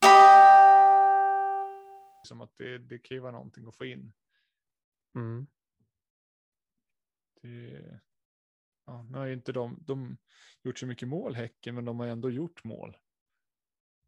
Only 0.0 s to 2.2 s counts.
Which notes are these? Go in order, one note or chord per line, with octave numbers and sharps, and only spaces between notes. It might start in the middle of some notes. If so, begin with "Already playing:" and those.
G4 D#5 B5